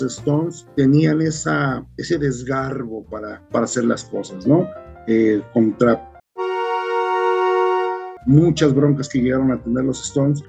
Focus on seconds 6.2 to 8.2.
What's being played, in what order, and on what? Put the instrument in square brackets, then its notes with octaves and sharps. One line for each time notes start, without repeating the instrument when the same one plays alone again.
[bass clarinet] F#4 [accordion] A#4 F#5 A#5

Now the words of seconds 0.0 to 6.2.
Stones tenían esa, ese desgarbo para, para hacer las cosas, ¿no? Eh, contra